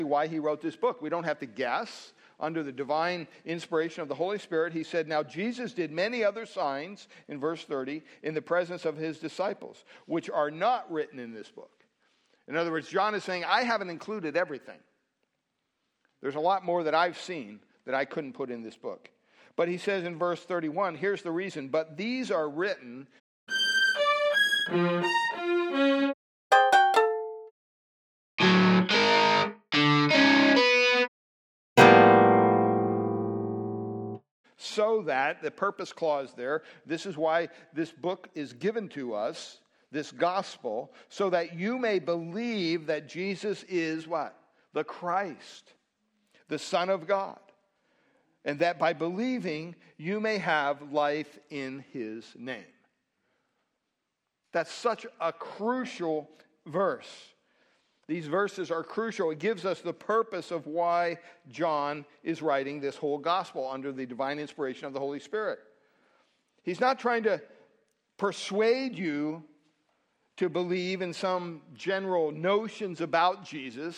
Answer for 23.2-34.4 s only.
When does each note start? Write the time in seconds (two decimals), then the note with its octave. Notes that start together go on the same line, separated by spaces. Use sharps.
23.51 G6
23.98 D5
24.33 G#6
24.71 F3
25.04 A#5
25.34 F4
25.71 C#4
26.52 G#4 C5 D5 G5
26.72 F#4 F#5 G5
26.94 A4 F5
28.40 A2 F#3
28.91 G#3 A#4
29.74 D3
30.10 C#4 D#4
30.56 B3 B4
31.77 A2 F3 G3 A#3 B3